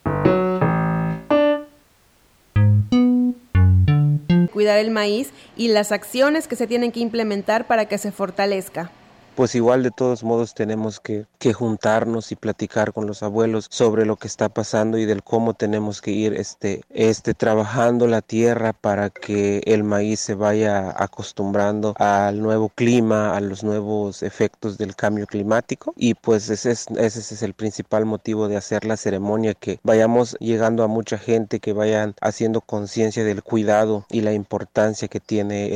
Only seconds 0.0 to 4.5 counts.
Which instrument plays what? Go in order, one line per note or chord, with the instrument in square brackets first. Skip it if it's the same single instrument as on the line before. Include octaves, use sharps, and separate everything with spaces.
[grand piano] G1
F#3
A1
D4
[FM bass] G#2
B3
F#2
D3
F3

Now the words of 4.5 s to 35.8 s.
cuidar el maíz y las acciones que se tienen que implementar para que se fortalezca pues igual de todos modos tenemos que, juntarnos y platicar con los abuelos sobre lo que está pasando y del cómo tenemos que ir este, este trabajando la tierra para que el maíz se vaya acostumbrando al nuevo clima, a los nuevos efectos del cambio climático. Y pues ese es, ese es el principal motivo de hacer la ceremonia, que vayamos llegando a mucha gente, que vayan haciendo conciencia del cuidado y la importancia que tiene